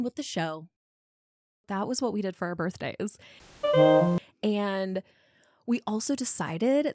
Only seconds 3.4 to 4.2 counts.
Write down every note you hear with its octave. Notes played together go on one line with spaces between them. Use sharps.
D5
D#3 C5
F3